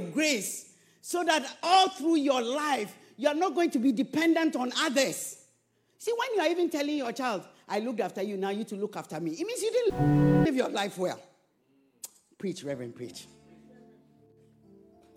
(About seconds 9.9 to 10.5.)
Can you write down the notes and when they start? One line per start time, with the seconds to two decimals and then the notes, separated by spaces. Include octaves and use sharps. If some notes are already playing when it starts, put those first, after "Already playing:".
Already playing: C#3 F#3 B3 F#4
9.98 D3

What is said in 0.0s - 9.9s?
grace so that all through your life, you're not going to be dependent on others. See, when you are even telling your child, I looked after you, now you to look after me. It means you didn't